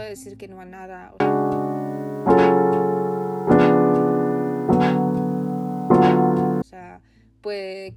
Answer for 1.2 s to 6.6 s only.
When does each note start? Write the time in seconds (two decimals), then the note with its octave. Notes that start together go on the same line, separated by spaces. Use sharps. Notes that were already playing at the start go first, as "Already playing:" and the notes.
Already playing: C#3 G#3 D4 F#4
2.26 C#3 F#3 C#4 F4 A4
3.47 C#3 F3 B3 D4
4.68 D3 F#3 B3
5.90 D3 F#3 B3 F4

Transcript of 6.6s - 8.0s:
sea, puede